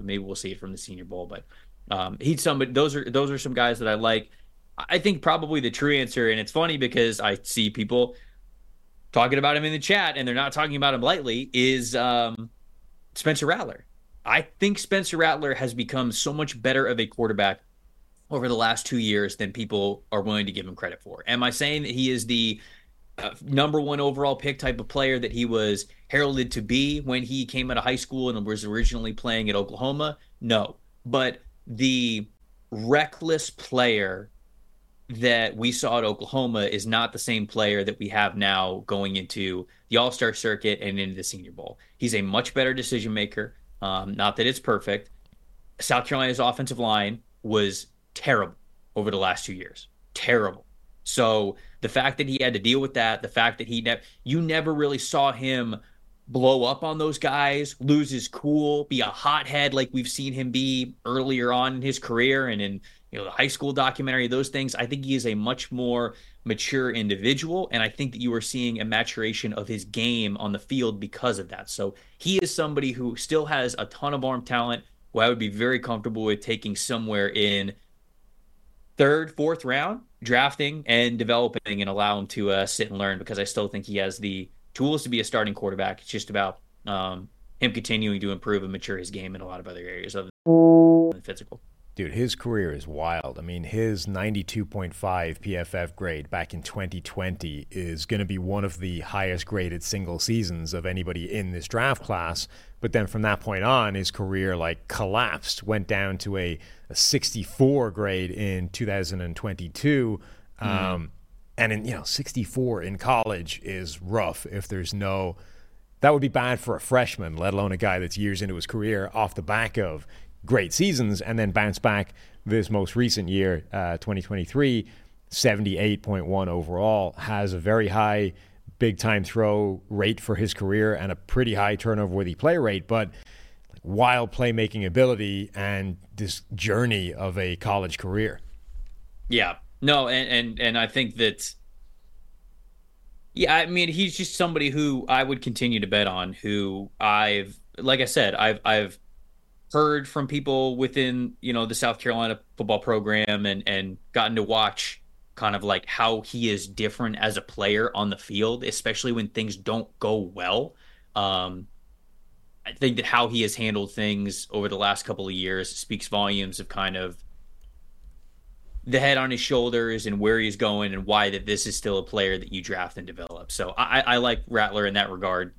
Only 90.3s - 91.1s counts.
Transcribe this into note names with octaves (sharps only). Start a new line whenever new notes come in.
E3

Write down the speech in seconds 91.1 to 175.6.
than physical. Dude, his career is wild. I mean, his 92.5 PFF grade back in 2020 is going to be one of the highest graded single seasons of anybody in this draft class. But then from that point on, his career like collapsed, went down to a, a 64 grade in 2022. Um, and in, you know, 64 in college is rough if there's no that would be bad for a freshman, let alone a guy that's years into his career off the back of great seasons and then bounce back this most recent year, uh, 2023, 78.1 overall, has a very high big time throw rate for his career and a pretty high turnover worthy play rate, but wild playmaking ability and this journey of a college career. Yeah. No, and and, and I think that yeah, I mean he's just somebody who I would continue to bet on, who I've like I said, I've I've heard from people within, you know, the South Carolina football program and and gotten to watch kind of like how he is different as a player on the field, especially when things don't go well. Um, I think that how he has handled things over the last couple of years speaks volumes of kind of the head on his shoulders and where he's going and why that this is still a player that you draft and develop. So I, I like Rattler in that regard.